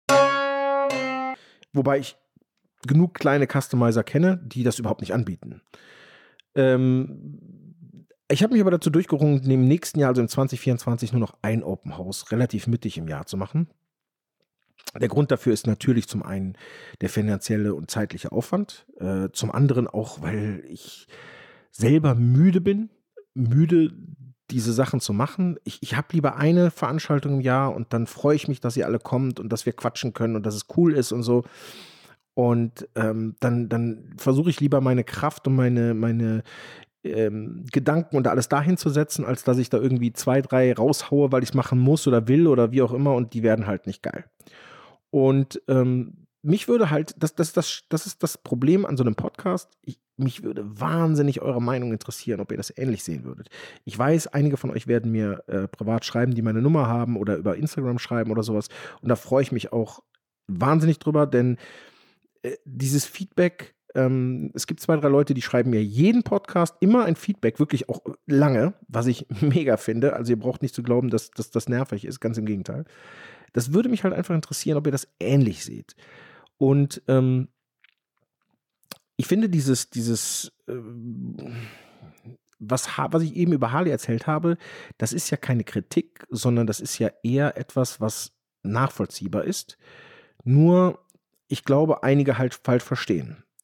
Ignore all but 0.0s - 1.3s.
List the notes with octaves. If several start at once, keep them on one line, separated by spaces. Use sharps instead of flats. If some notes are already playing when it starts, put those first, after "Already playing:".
C#4
C4